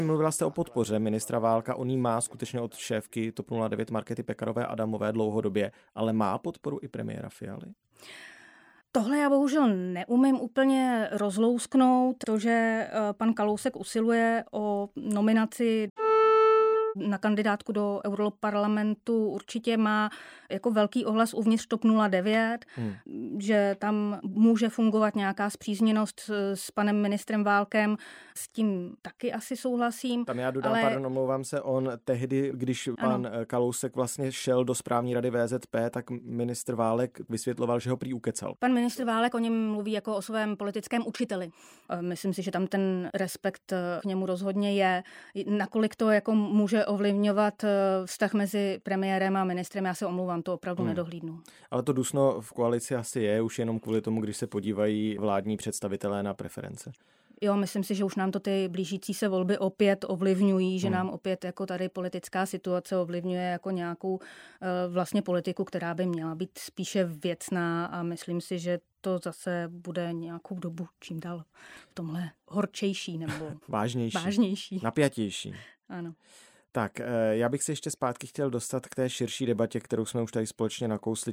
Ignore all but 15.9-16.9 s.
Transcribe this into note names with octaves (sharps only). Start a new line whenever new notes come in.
A4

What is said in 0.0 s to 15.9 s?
mluvila jste o podpoře ministra Válka, on jí má skutečně od šéfky TOP 09 Markety Pekarové Adamové dlouhodobě, ale má podporu i premiéra Fialy? Tohle já bohužel neumím úplně rozlousknout. To, že eh, pan Kalousek usiluje o nominaci